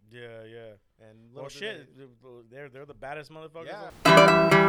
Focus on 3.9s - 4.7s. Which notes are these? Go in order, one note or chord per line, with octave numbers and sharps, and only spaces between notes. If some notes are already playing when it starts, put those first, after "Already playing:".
F#2 E3 G3 E5
D5
E5
E3 G3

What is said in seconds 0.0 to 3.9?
Yeah, yeah. And Well, little do shit, they- they're they're the baddest motherfuckers yeah, on the I